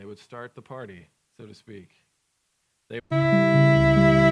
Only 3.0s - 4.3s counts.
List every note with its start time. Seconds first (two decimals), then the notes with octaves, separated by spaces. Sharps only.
3.11 C#3 E4
3.32 G3
3.54 C#3
3.76 C#2
3.97 G3